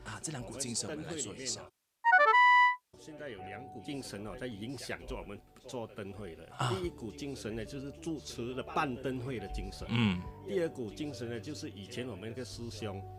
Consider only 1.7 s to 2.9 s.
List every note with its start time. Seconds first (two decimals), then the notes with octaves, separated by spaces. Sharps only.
2.05 A#5
2.12 F#5
2.19 D5
2.26 A4
2.33 B5